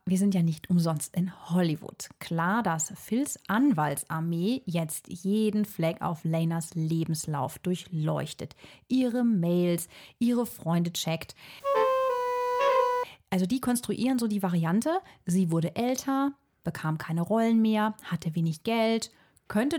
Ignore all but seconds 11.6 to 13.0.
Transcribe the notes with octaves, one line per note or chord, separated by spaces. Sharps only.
C#5
A4 C5
B4
C#5
C5
B4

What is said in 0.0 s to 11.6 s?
wir sind ja nicht umsonst in Hollywood. Klar, dass Phils Anwaltsarmee jetzt jeden Fleck auf Lenas Lebenslauf durchleuchtet. Ihre Mails, ihre Freunde checkt.